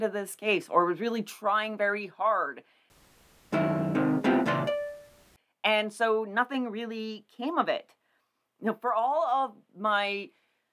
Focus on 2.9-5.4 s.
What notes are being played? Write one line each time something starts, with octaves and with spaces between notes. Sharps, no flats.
F#2 D#3 G#3 E4
C3 D#3 G#3
G#3 B3 C4 E4 F4 G4
C#2 A#2 E3 D5 C6
D5